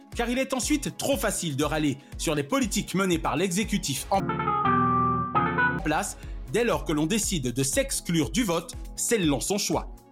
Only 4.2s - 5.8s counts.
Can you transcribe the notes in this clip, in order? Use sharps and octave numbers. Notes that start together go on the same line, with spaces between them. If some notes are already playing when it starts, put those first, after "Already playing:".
Already playing: D#2 C#3 F3
A4
A4
G#4
E2 B2 F#3 G4
E2 C#3 F3 G#4
A4
B4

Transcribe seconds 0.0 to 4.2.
car il est ensuite trop facile de râler sur les politiques menées par l'exécutif en